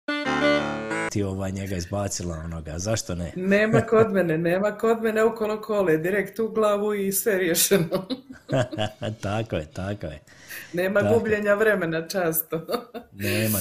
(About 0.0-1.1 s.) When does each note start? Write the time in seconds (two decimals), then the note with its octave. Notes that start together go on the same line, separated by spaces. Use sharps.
0.08 D4
0.25 D2 C4
0.42 D4
0.58 A2
0.90 E3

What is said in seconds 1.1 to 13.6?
ti ovaj njega izbacila onoga, zašto ne? Nema kod mene, nema kod mene okolo kole, direkt u glavu i sve riješeno. tako je, tako je. Nema Tako. gubljenja vremena často. Nema,